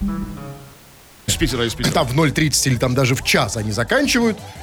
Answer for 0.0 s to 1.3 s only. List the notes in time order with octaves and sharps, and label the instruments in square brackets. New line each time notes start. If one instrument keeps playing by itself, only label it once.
[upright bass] G3
E3
D#3
C#3